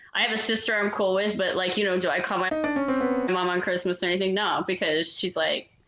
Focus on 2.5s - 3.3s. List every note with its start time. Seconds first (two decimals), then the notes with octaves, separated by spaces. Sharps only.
2.51 D#4
2.64 D4
2.76 C#4
2.88 C4
3.01 B3